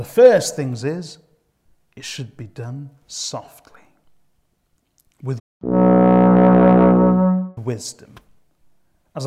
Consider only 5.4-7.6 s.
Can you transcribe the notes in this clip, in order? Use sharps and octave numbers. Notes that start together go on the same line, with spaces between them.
B1 F#3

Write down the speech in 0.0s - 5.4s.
first things is it should be done softly, with